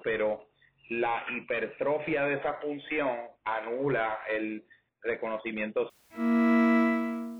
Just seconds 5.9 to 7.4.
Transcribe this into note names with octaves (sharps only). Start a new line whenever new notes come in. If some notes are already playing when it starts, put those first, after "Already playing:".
A#3 E4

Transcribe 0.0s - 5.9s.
pero la hipertrofia de esa función anula el reconocimiento